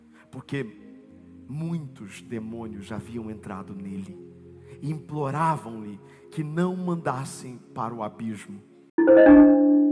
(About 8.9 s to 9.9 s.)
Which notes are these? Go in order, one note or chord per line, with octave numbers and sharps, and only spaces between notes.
E4
C5
D#5
D4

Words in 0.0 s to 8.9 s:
porque muitos demônios haviam entrado nele e imploravam-lhe que não mandassem para o abismo.